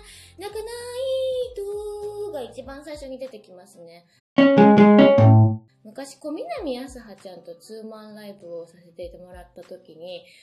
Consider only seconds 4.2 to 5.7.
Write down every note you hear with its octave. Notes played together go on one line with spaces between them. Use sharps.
C#4
G#3
G#3
C#4
A2